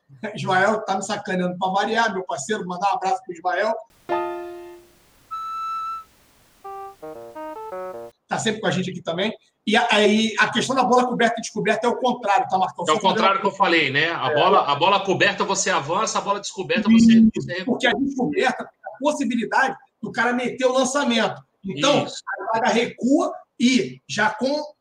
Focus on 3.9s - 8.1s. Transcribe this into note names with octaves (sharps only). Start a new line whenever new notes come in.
F4 D#5 A5 D#6
E6
G4
D#3
A#2
D#4
A4
F#3
A#2